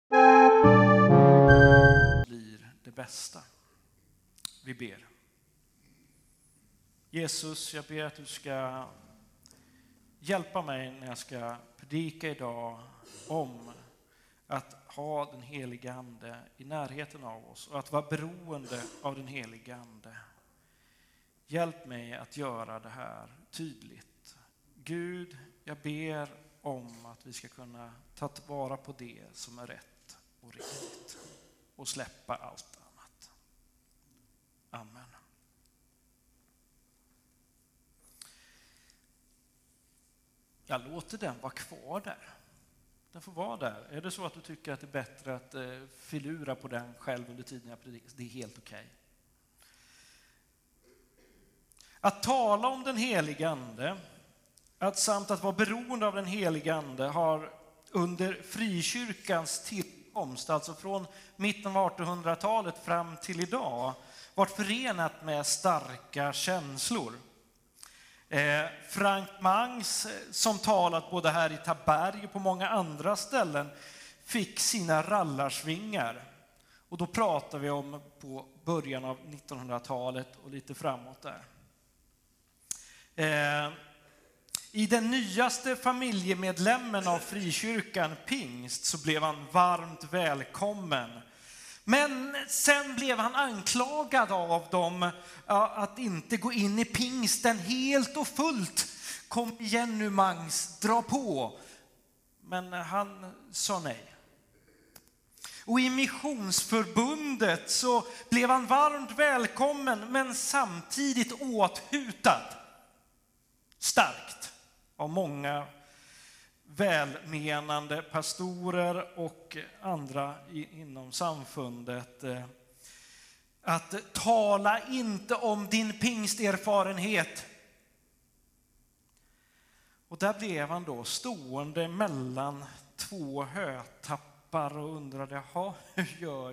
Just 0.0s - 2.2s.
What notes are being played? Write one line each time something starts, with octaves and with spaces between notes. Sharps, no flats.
C4 A4 G#5
A#2 G3 D4 D5
C#3 F3 C#4
D#1 B2 G6